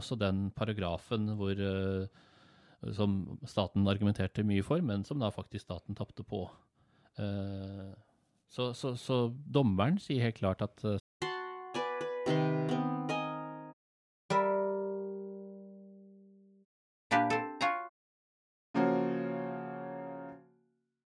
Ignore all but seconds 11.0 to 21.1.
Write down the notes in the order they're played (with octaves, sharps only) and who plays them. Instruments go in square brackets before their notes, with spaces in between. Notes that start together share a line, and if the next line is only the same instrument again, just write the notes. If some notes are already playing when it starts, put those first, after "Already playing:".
[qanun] F#4 F#5 A5 C6
B4 D5 G#5
B4
C3 D#3 B4 C6
B3 C4
A#4 D#5 G#5
[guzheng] G3 A#4 E5
[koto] A#2 A#3 D4 G4 B4
C4 A4
F4 F#4 C#5 G#5 A#5
[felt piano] C#3 F3 A#3 C#4 F#4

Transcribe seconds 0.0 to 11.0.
også den paragrafen hvor, eh, som staten argumenterte mye for, men som da faktisk staten tapte på. Eh, så, så, så dommeren sier helt klart at eh,